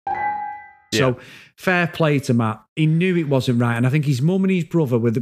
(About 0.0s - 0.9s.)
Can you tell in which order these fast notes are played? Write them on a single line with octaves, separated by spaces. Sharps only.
G5 G#5 B6